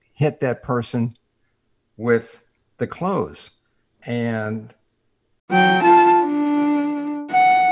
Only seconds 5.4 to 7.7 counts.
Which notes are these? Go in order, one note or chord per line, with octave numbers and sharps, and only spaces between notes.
F#3 G5
F4 A5
D4
F#5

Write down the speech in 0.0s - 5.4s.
hit that person with the close. And